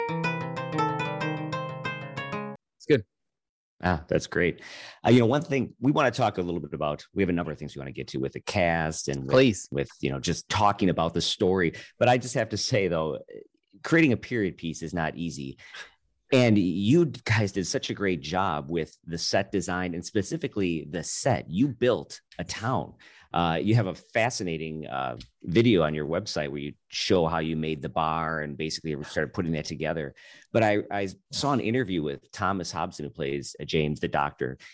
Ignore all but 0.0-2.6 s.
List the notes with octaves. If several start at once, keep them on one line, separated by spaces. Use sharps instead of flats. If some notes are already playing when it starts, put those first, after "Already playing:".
Already playing: A#4
E3
C3 B4
C3
C3 C5
D#3
A4
C3
B4
G3
D#3 C5
D#3
C3 C5
C3
G#3 C5
C#3
C#3 C#5
G#3